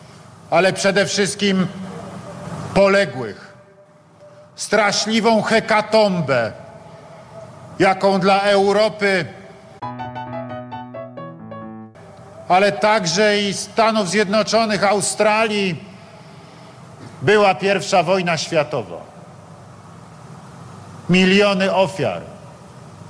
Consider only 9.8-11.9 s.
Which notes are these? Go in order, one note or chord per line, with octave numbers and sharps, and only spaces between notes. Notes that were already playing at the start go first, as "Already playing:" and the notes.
B2 G#5 B5
F#5 A5
B2
F#5 A5
B2
E5 G#5
B2 D#5 F#5
B2 F#5 A5
B2 C#5 E5
E3 C#5
A2
C#5
A2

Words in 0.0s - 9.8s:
ale przede wszystkim poległych, straszliwą hekatombę, jaką dla Europy,